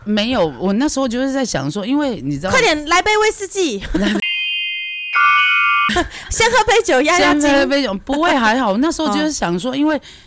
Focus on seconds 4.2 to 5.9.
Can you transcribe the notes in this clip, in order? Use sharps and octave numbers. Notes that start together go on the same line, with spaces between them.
C7 D#7 F7 G7
D6 F6 F#6 C7 C#7 D#7
C#7 D#7 F7 F#7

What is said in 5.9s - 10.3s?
先喝杯酒压压惊。不会还好，那时候就是想说，因为